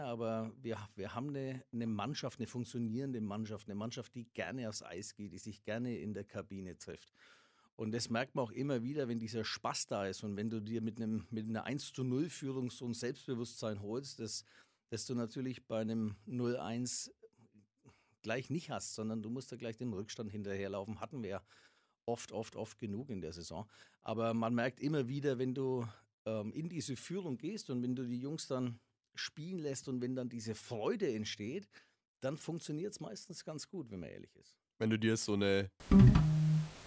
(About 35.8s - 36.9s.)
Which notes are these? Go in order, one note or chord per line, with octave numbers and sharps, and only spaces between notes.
G3
B2
G#3
D#3